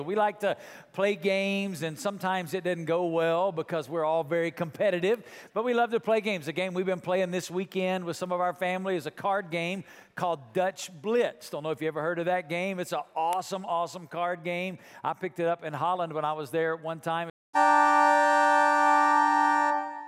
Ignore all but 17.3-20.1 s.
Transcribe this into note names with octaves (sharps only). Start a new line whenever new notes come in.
D4 G5 A5 A#5